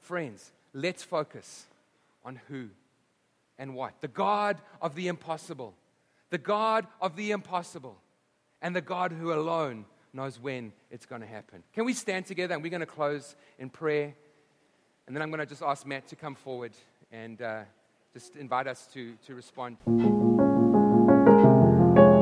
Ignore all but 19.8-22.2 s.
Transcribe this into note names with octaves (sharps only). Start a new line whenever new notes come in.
A#2
G#3
A#2
C#4
A#2
G#3
A#2
C#4
G#3 A#4
C3
F2
F3
G#3 C#5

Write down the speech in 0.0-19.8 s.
friends, let's focus on who and what. The God of the impossible. The God of the impossible. And the God who alone knows when it's going to happen. Can we stand together and we're going to close in prayer? And then I'm going to just ask Matt to come forward and uh, just invite us to, to respond